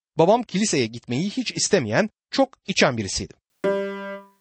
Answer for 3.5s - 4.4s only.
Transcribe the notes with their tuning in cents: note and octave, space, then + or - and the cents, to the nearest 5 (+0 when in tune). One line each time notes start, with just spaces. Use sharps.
G3 +10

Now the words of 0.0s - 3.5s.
Babam kiliseye gitmeyi hiç istemeyen, çok içen birisiydi.